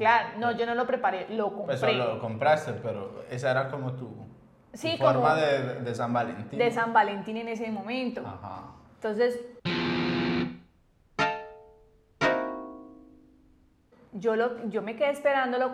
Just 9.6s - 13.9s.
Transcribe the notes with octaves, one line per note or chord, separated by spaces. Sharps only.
E2 F3
A4 D#5 F5 G5 A5
A#3 C4 D#4 E4 F#4 A#4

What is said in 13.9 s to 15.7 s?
yo, lo, yo me quedé esperándolo.